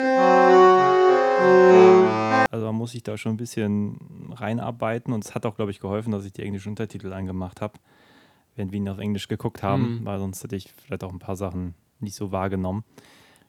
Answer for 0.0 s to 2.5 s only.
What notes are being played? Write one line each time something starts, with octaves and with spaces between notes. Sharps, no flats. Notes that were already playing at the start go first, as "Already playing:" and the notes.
Already playing: C4
F#3
F#4
C#3
C4
F#3
A2
A2
C4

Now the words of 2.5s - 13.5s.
Also man muss sich da schon ein bisschen reinarbeiten und es hat auch, glaube ich, geholfen, dass ich die englischen Untertitel eingemacht habe, während wir ihn auf Englisch geguckt haben, Mhm. weil sonst hätte ich vielleicht auch ein paar Sachen nicht so wahrgenommen.